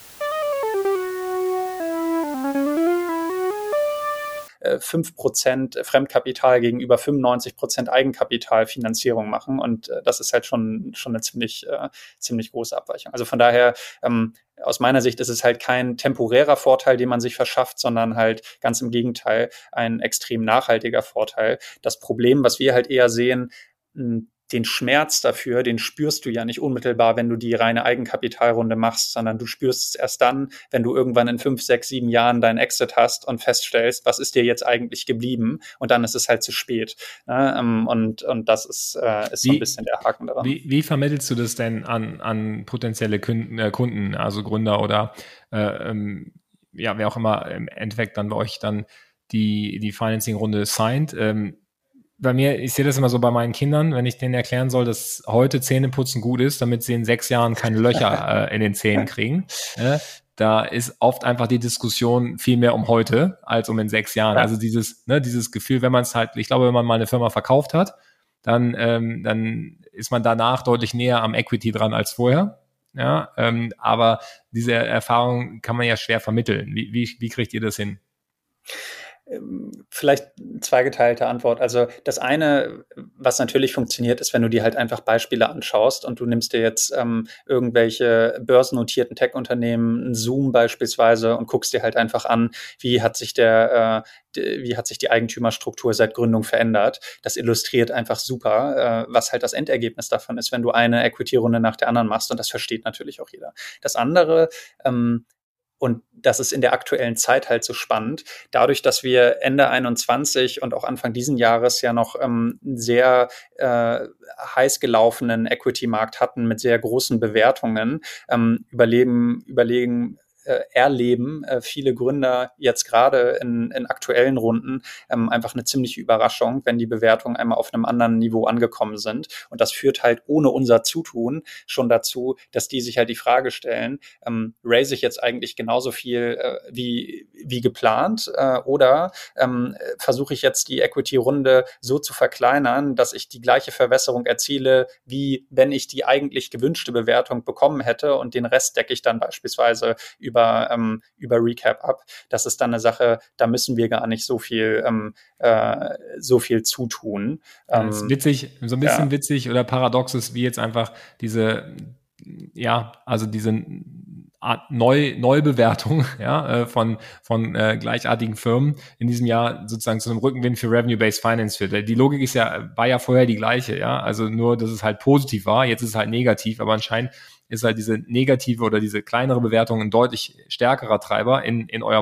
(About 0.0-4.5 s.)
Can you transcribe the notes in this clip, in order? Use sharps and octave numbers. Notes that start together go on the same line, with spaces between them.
D5
D#5
D5
C#5
A4
G4
G4
F#4
E4
D4
C4
C#4
C#4
D4
E4
F4
E4
F#4
G#4
D5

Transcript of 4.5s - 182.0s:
äh, 5% Fremdkapital gegenüber 95% Eigenkapitalfinanzierung machen. Und äh, das ist halt schon, schon eine ziemlich, äh, ziemlich große Abweichung. Also von daher, ähm, aus meiner Sicht ist es halt kein temporärer Vorteil, den man sich verschafft, sondern halt ganz im Gegenteil ein extrem nachhaltiger Vorteil. Das Problem, was wir halt eher sehen, den Schmerz dafür, den spürst du ja nicht unmittelbar, wenn du die reine Eigenkapitalrunde machst, sondern du spürst es erst dann, wenn du irgendwann in fünf, sechs, sieben Jahren deinen Exit hast und feststellst, was ist dir jetzt eigentlich geblieben und dann ist es halt zu spät. Ähm, und, und das ist, äh, ist so ein bisschen der Haken daran. Wie, wie vermittelst du das denn an, an potenzielle Kunden, äh, Kunden also Gründer oder äh, ähm, ja, wer auch immer im Endeffekt dann bei euch dann die, die Financing-Runde signed? Ähm, bei mir, ich sehe das immer so bei meinen Kindern, wenn ich denen erklären soll, dass heute Zähneputzen gut ist, damit sie in sechs Jahren keine Löcher äh, in den Zähnen kriegen. Äh, da ist oft einfach die Diskussion viel mehr um heute als um in sechs Jahren. Ja. Also dieses, ne, dieses Gefühl, wenn man es halt, ich glaube, wenn man mal eine Firma verkauft hat, dann, ähm, dann ist man danach deutlich näher am Equity dran als vorher. Ja, ähm, aber diese Erfahrung kann man ja schwer vermitteln. Wie, wie, wie kriegt ihr das hin? Ähm, vielleicht zweigeteilte Antwort. Also das eine, was natürlich funktioniert, ist, wenn du dir halt einfach Beispiele anschaust und du nimmst dir jetzt ähm, irgendwelche börsennotierten Tech-Unternehmen, Zoom beispielsweise, und guckst dir halt einfach an, wie hat sich der, äh, wie hat sich die Eigentümerstruktur seit Gründung verändert. Das illustriert einfach super, äh, was halt das Endergebnis davon ist, wenn du eine Equity-Runde nach der anderen machst. Und das versteht natürlich auch jeder. Das andere, ähm, und das ist in der aktuellen Zeit halt so spannend. Dadurch, dass wir Ende 21 und auch Anfang diesen Jahres ja noch ähm, sehr äh, heiß gelaufenen Equity-Markt hatten mit sehr großen Bewertungen, ähm, überleben, überlegen äh, erleben äh, viele Gründer jetzt gerade in, in aktuellen Runden ähm, einfach eine ziemliche Überraschung, wenn die Bewertungen einmal auf einem anderen Niveau angekommen sind. Und das führt halt ohne unser Zutun schon dazu, dass die sich halt die Frage stellen, ähm, raise ich jetzt eigentlich genauso viel äh, wie, wie geplant äh, oder ähm, versuche ich jetzt die Equity-Runde so zu verkleinern, dass ich die gleiche Verwässerung erziele, wie wenn ich die eigentlich gewünschte Bewertung bekommen hätte und den Rest decke ich dann beispielsweise über über, ähm, über Recap ab. Das ist dann eine Sache, da müssen wir gar nicht so viel, ähm, äh, so viel zutun. Ähm, das ist witzig, so ein bisschen ja. witzig oder paradox ist, wie jetzt einfach diese, ja, also diese Art Neu Neubewertung ja, äh, von, von äh, gleichartigen Firmen in diesem Jahr sozusagen zu einem Rückenwind für Revenue-Based Finance führt. Die Logik ist ja, war ja vorher die gleiche, ja. Also nur, dass es halt positiv war, jetzt ist es halt negativ, aber anscheinend ist halt diese negative oder diese kleinere Bewertung ein deutlich stärkerer Treiber in, in euer